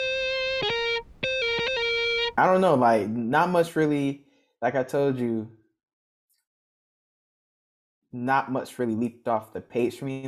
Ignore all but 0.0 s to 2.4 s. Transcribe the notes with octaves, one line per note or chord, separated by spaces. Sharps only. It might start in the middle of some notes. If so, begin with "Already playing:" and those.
Already playing: C5
G#4
A#4
C5
A#4
A#4
C5
A#4